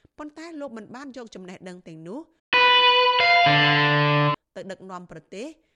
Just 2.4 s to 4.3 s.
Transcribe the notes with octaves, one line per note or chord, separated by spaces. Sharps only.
B4
F5
D3